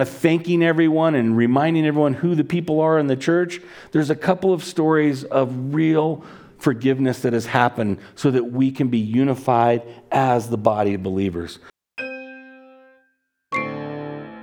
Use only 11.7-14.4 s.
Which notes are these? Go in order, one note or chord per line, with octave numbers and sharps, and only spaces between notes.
C4 G6 D#7
A1 D3 C4 C#6 C7 D7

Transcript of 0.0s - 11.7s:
of thanking everyone and reminding everyone who the people are in the church, there's a couple of stories of real forgiveness that has happened so that we can be unified as the body of believers.